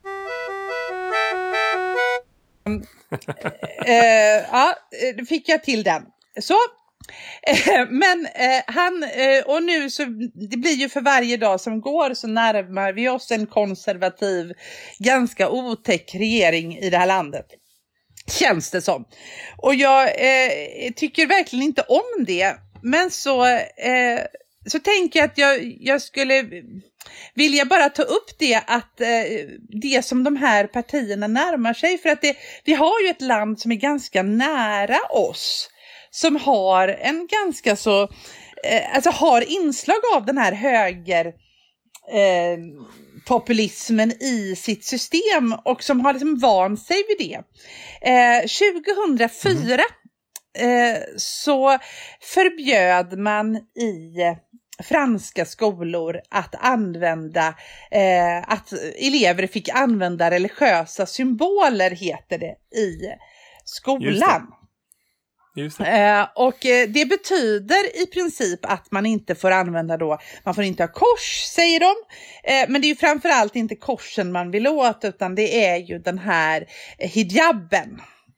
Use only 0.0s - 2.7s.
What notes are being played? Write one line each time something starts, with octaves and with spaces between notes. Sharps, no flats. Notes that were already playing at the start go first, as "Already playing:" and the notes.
G4
B4 E5
G4
B4 E5
F#4
A4 E5 G5
F#4
A4 E5 G5
F#4
B4 F#5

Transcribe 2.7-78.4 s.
Eh, ja, eh, då fick jag till den. Så. Eh, Men eh, han, eh, och nu så, det blir ju för varje dag som går så närmar vi oss en konservativ, ganska otäck regering i det här landet. Känns det som. Och jag eh, tycker verkligen inte om det. Men så, eh, så tänker jag att jag, jag skulle vilja bara ta upp det att eh, det som de här partierna närmar sig. För att det, vi har ju ett land som är ganska nära oss. Som har en ganska så, eh, alltså har inslag av den här höger eh, populismen i sitt system och som har liksom vant sig vid det. Eh, 2004 eh, så förbjöd man i franska skolor att använda, eh, att elever fick använda religiösa symboler heter det i skolan. Just det. Eh, och eh, det betyder i princip att man inte får använda då, man får inte ha kors säger de. Eh, men det är ju framförallt inte korsen man vill åt utan det är ju den här eh, hijaben.